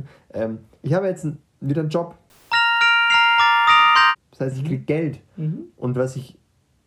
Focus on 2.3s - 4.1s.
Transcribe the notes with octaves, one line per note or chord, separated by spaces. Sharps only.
A#5 F6 A#6 F7
F6 A#6 D7 F7
A#5 F6 C7 F7
A#5 D6 A6
D#6 A#6 D7 F7
C6 G6 A#6 F7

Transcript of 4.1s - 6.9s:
Das heißt, ich Mhm. kriege Geld. Mhm. Und was ich,